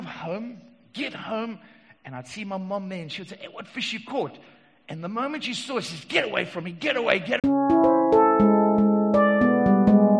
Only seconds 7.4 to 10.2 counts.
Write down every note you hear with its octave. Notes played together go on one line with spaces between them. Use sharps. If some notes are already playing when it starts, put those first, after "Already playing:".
C#4
E4
C5
A4
G#3
G#3
D5
B3
G3
G#3